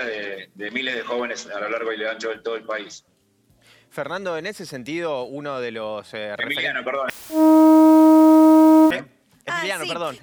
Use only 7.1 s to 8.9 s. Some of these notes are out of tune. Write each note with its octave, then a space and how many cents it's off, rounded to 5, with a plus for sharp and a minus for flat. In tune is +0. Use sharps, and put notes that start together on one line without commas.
D#4 +20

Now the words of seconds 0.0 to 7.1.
de, miles de jóvenes a lo largo y ancho de todo el país. Fernando, en ese sentido, uno de los... Eh, Emiliano, perdón.